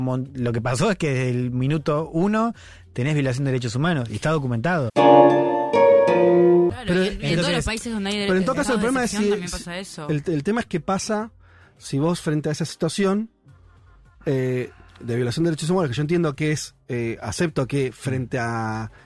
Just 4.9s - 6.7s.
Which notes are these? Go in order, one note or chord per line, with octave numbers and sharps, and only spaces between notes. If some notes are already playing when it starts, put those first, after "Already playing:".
C#3 D4 F4 A#4 C#5
A5
A#4 C#5
F3 B4